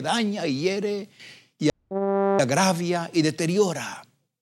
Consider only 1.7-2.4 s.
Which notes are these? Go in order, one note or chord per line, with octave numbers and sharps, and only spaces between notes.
G3